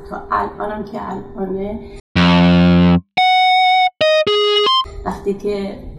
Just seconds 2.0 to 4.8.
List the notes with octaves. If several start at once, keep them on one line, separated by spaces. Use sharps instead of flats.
F2
F#5
D#5
G#4
C6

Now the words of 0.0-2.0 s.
تا الانم که الانه